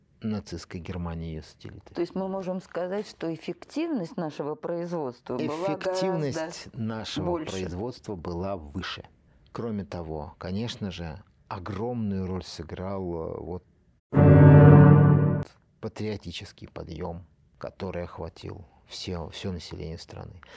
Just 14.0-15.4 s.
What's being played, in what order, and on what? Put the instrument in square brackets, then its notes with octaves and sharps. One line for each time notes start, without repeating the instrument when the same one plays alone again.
[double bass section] G#1 F#2 D3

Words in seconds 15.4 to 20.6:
патриотический подъем, который охватил все, все население страны.